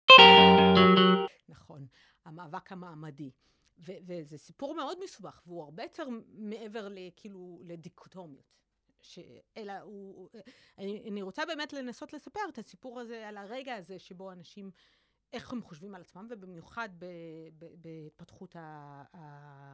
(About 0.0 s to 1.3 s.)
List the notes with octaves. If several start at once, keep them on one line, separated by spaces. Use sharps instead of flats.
C5
F#2 G4 A#4
F#2
F#2
F#3
F#3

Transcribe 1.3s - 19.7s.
נכון. המאבק המעמדי. ו- וזה סיפור מאוד מסובך, והוא הרבה יותר מעבר לכאילו לדיקוטומיות. ש... אלא הוא... אני, אני רוצה באמת לנסות לספר את הסיפור הזה, על הרגע הזה שבו אנשים, איך הם חושבים על עצמם, ובמיוחד ב- ב- בהתפתחות